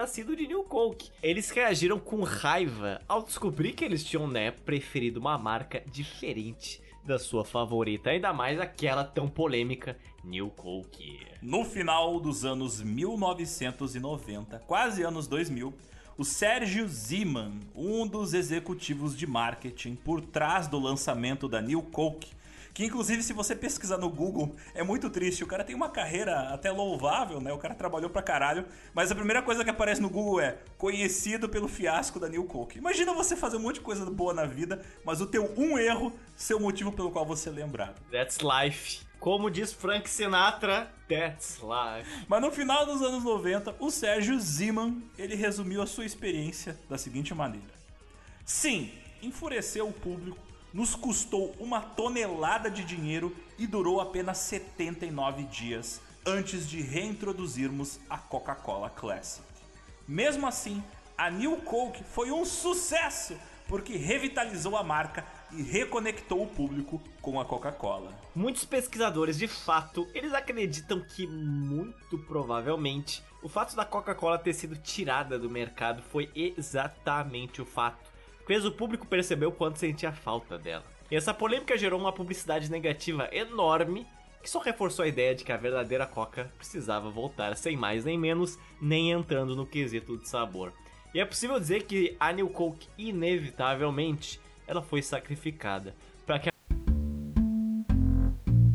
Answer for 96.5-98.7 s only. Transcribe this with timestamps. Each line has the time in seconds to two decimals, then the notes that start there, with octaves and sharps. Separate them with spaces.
96.71 E4
96.87 D2
97.36 A3
97.89 F1
98.47 A#1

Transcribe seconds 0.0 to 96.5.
assíduo de New Coke. Eles reagiram com raiva ao descobrir que eles tinham, né, preferido uma marca diferente da sua favorita, ainda mais aquela tão polêmica New Coke. No final dos anos 1990, quase anos 2000, o Sérgio Ziman, um dos executivos de marketing por trás do lançamento da New Coke, que inclusive se você pesquisar no Google é muito triste. O cara tem uma carreira até louvável, né? O cara trabalhou pra caralho, mas a primeira coisa que aparece no Google é conhecido pelo fiasco da New Coke. Imagina você fazer um monte de coisa boa na vida, mas o teu um erro ser o motivo pelo qual você é lembrado. That's life. Como diz Frank Sinatra, that's life. Mas no final dos anos 90, o Sérgio Ziman, ele resumiu a sua experiência da seguinte maneira: Sim, enfureceu o público, nos custou uma tonelada de dinheiro e durou apenas 79 dias antes de reintroduzirmos a Coca-Cola Classic. Mesmo assim, a New Coke foi um sucesso porque revitalizou a marca e reconectou o público com a Coca-Cola. Muitos pesquisadores, de fato, eles acreditam que muito provavelmente o fato da Coca-Cola ter sido tirada do mercado foi exatamente o fato fez o público perceber o quanto sentia falta dela. E essa polêmica gerou uma publicidade negativa enorme que só reforçou a ideia de que a verdadeira Coca precisava voltar sem mais nem menos, nem entrando no quesito de sabor. E é possível dizer que a New Coke inevitavelmente ela foi sacrificada para que